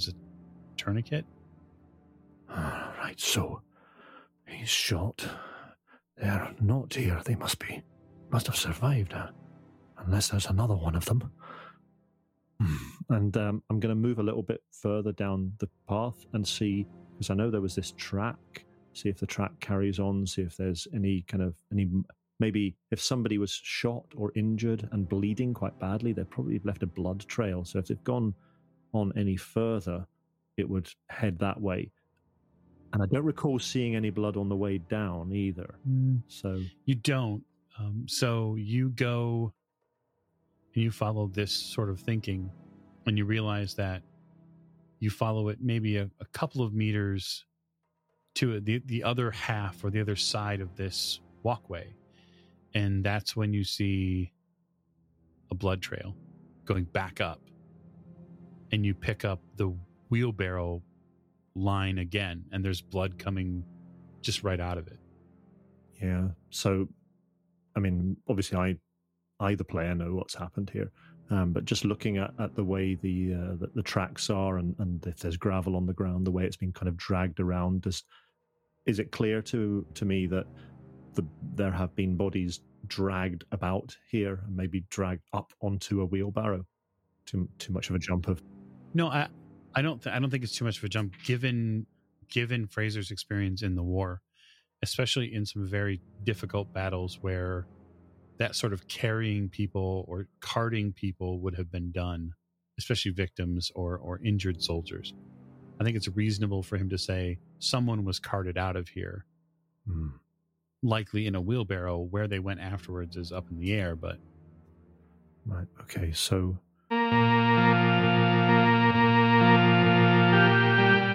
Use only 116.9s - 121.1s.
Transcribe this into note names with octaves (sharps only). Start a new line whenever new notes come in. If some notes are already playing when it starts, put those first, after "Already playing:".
Already playing: A#3
A#2
F3
A#2
A#3
A#2
F3
A#2
G4
G3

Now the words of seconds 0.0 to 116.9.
as a tourniquet. right. So he's shot. They're not here. They must be. Must have survived. unless there's another one of them. Hmm. And um, I'm going to move a little bit further down the path and see, because I know there was this track. See if the track carries on. See if there's any kind of any maybe if somebody was shot or injured and bleeding quite badly, they've probably left a blood trail. So if they've gone on any further, it would head that way. And I don't recall seeing any blood on the way down either. So You don't. Um, so you go and you follow this sort of thinking, and you realize that you follow it maybe a, a couple of meters to the the other half or the other side of this walkway, and that's when you see a blood trail going back up, and you pick up the wheelbarrow line again, and there's blood coming just right out of it. Yeah. So, I mean, obviously, I, I the player, know what's happened here. Um, but just looking at, at the way the, uh, the the tracks are, and, and if there's gravel on the ground, the way it's been kind of dragged around, just is it clear to to me that the there have been bodies dragged about here and maybe dragged up onto a wheelbarrow? Too too much of a jump of No, I, I don't. Th- I don't think it's too much of a jump, given given Fraser's experience in the war, especially in some very difficult battles where that sort of carrying people or carting people would have been done, especially victims or or injured soldiers. I think it's reasonable for him to say someone was carted out of here, Hmm. likely in a wheelbarrow. Where they went afterwards is up in the air, but Right. Okay. So